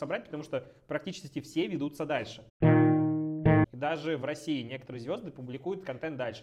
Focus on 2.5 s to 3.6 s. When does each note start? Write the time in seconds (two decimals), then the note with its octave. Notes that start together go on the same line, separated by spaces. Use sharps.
2.62 A#2 D#3
3.45 A2 D#3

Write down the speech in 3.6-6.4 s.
И даже в России некоторые звезды публикуют контент дальше.